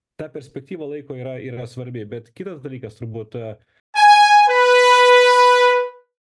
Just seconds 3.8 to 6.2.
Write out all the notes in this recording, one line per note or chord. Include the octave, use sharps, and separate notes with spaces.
G#5
B4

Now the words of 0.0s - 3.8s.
ta perspektyva laiko yra yra svarbi. Bet kitas dalykas turbūt